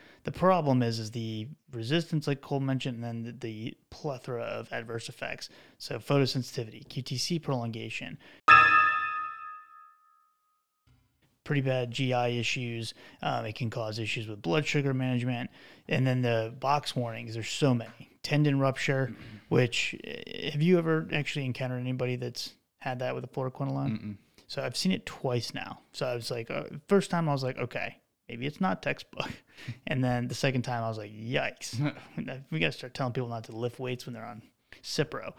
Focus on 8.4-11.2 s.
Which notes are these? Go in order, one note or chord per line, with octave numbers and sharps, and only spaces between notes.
D#6 E6 G#6 A6 D#7 E7